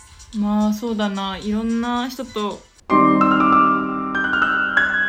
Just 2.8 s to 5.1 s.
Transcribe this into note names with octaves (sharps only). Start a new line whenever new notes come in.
D#3 G3 C4 D#4 C6 D6
E6
F6
D6 E6
D6 E6
G6
F#6
F6
E6 F#6
F#6 G#6